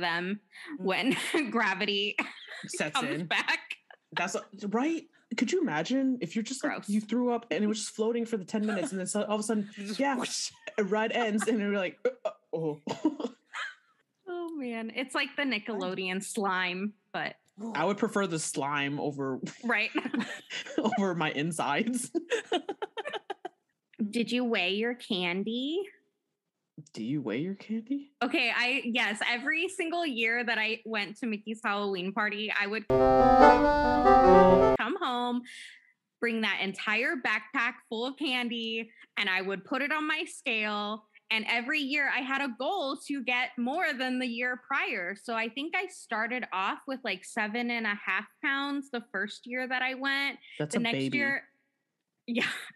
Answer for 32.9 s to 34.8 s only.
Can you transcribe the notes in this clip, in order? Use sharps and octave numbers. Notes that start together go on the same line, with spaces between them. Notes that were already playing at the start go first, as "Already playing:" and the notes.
Already playing: C3
C4
B3
D4 A4
B4
D4
B3
C4 G4
F#3 F#4
G4
C3
A4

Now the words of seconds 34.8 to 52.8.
come home, bring that entire backpack full of candy, and I would put it on my scale. And every year I had a goal to get more than the year prior. So I think I started off with like seven and a half pounds the first year that I went. That's The a next baby. year, yeah,